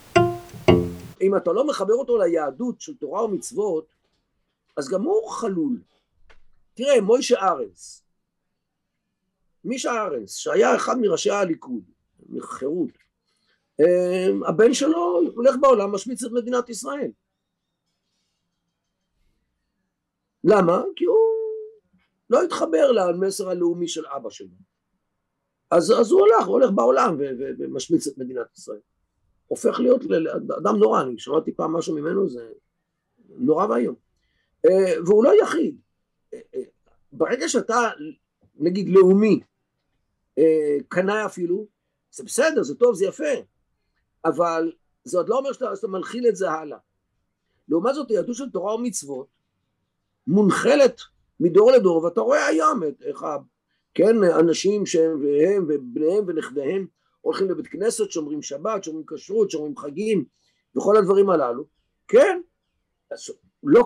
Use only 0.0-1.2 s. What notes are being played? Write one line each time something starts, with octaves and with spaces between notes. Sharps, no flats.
F4
F2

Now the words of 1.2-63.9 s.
אם אתה לא מחבר אותו ליהדות של תורה ומצוות, אז גם הוא חלול. תראה, מוישה ארנס, מישה ארנס, שהיה אחד מראשי הליכוד, מחירות, אה, הבן שלו הולך בעולם, משמיץ את מדינת ישראל. למה? כי הוא לא התחבר למסר הלאומי של אבא שלו. אז, אז הוא הולך, הוא הולך בעולם ומשמיץ את מדינת ישראל. הופך להיות אדם נורא, אני שמעתי פעם משהו ממנו, זה נורא ואיום. אה, והוא לא יחיד. אה, ברגע שאתה, נגיד, לאומי, אה, קנאי אפילו, זה בסדר, זה טוב, זה יפה, אבל זה עוד לא אומר שאתה, שאתה מנחיל את זה הלאה. לעומת זאת, היהדות של תורה ומצוות מונחלת מדור לדור, ואתה רואה היום את איך, כן, אנשים שהם והם ובניהם ונכדיהם הולכים לבית כנסת, שומרים שבת, שומרים כשרות, שומרים חגים, וכל הדברים הללו, כן, לא